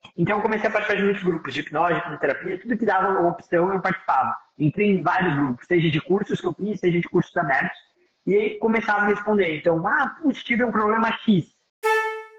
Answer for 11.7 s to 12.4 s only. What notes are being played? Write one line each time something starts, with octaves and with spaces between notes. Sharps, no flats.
A4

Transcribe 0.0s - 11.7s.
Então eu comecei a participar de muitos grupos de hipnose, de terapia, tudo que dava opção eu participava. Entrei em vários grupos, seja de cursos que eu fiz, seja de cursos abertos, e começava a responder. Então, ah, putz, tive um problema X.